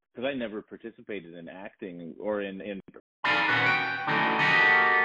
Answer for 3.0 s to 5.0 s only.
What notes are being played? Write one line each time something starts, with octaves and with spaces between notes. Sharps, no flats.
D#4 A4 D5 F5 G#5 B5
D#2 A#2 B3 C#4 F#4 B4
G5
D3 E3 F#3 A3 C#4 D#4
A#3 F#4 G4 A4 D#5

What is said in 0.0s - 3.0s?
because I never participated in acting or in in